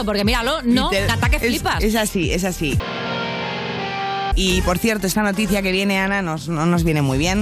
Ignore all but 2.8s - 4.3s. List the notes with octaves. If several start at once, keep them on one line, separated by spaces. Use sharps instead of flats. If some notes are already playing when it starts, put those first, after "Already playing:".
Already playing: F2 C3 G3 A#3 C5
A#4
G#4
G4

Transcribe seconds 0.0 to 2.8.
Porque míralo, no, Liter- canta que flipas. Es, así, es así.